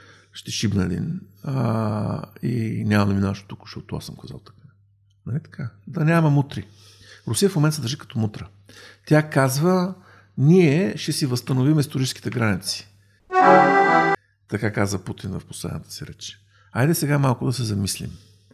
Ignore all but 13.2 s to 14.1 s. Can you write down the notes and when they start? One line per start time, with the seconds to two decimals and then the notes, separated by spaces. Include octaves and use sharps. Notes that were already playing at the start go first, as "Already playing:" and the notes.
13.32 F#4
13.40 D3 F#3 C#4 E4 G4
13.83 E3 B3 E4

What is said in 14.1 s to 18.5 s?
Така каза Путин в последната си реч. Айде сега малко да се замислим.